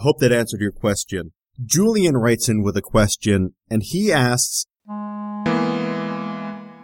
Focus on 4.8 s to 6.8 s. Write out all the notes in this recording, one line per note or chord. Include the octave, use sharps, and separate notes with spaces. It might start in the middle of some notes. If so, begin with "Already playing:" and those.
G#3
E3 A#3 B3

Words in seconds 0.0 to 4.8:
hope that answered your question. Julian writes in with a question, and he asks,